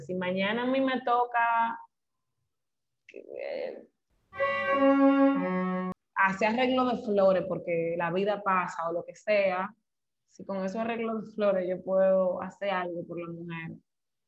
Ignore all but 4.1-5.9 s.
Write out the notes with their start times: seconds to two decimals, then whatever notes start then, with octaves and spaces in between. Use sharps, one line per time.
4.35 G4 C#5
4.76 C#4
5.39 F#3